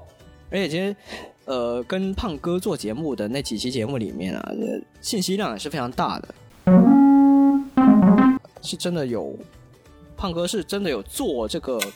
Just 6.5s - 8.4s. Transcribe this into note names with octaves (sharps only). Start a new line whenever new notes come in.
F#3
A#3
C#4
C4
G#3
F#3
G#3
C4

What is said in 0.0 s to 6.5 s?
而且其实，呃，跟胖哥做节目的那几期节目里面啊，呃信息量也是非常大的，